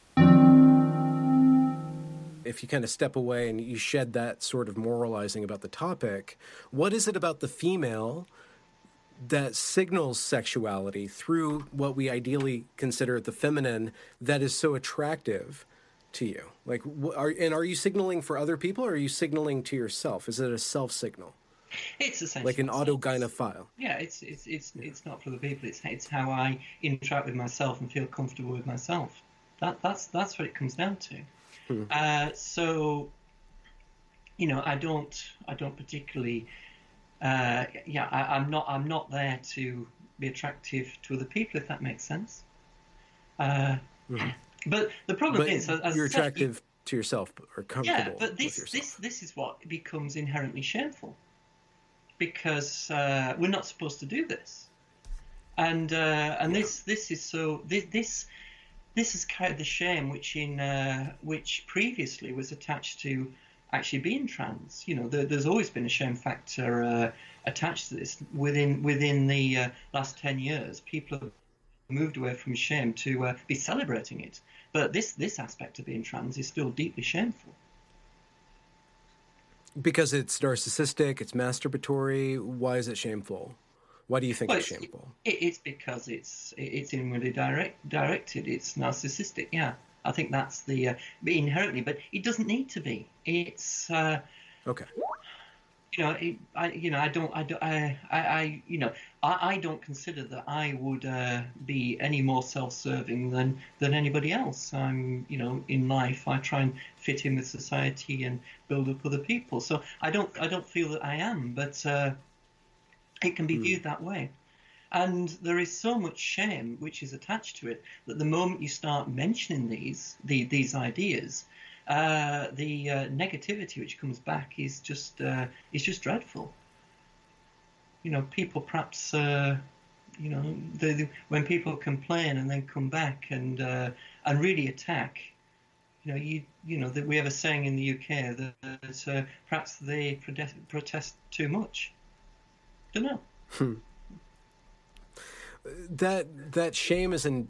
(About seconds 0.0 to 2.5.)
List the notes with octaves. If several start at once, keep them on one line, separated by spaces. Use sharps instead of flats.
D#3 F3 C4 D4